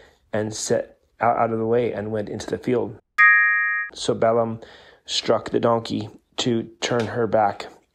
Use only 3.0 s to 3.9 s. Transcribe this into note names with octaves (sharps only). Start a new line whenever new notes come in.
D#6 G#6 A#6 C7 D7